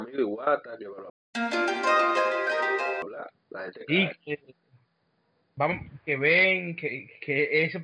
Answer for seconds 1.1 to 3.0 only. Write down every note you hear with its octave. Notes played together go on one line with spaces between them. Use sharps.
A#3
D4 F4
G4
C5 D#5
F4
C5 D#5 G#5
G4
A#4 D#5 G5
G4
C5 F5 G#5